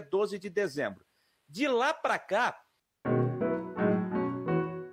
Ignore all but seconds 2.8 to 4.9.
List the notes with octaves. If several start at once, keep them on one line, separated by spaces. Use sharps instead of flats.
B2 D#3 G#3 C#4 F#4 C#5
F#3 B3 E4 B4
A2 F#3 G#3 D#4 F#4 A4
B2 F#3 C#4
E3 B3 F#4 C#5